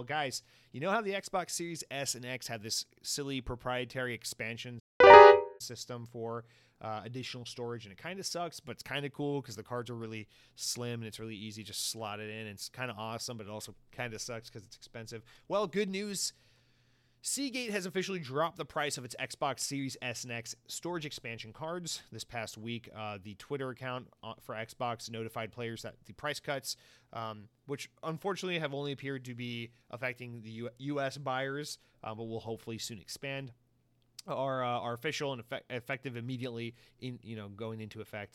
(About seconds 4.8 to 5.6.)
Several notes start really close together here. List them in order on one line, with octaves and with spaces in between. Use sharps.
B4 G4 D5 A#5 G#4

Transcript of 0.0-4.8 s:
Guys, you know how the Xbox Series S and X have this silly proprietary expansion